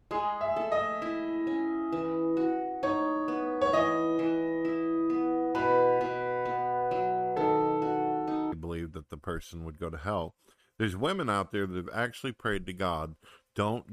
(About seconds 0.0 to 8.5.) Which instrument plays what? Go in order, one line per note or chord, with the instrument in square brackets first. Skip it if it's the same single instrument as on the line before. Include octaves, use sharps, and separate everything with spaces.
[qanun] G#3 [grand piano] G#4
[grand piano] E5
[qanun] A4
[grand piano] D#5
[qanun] E4
C#4
E3
F#4
[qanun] D#4 [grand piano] C#5
[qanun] B3
[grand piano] C#5
[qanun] E3 [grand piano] D#5
[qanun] E3
E4
B3
[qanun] B2 [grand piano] B4
[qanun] B2
B3
F#3
[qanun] D#3 [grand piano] A4
[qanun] F#4
D#4